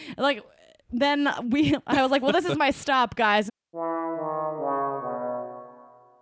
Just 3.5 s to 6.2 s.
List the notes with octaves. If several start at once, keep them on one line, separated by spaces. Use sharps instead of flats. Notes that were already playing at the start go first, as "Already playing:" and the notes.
E3
D#3
C#3
B2